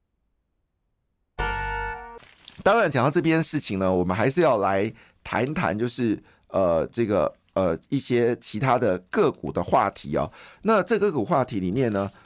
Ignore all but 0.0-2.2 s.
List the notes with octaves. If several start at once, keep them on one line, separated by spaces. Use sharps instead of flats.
G1 A#3 A#4 F#5 A5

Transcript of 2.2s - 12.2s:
当然，讲到这边事情呢，我们还是要来谈谈，就是呃，这个呃一些其他的个股的话题哦。那这个股话题里面呢，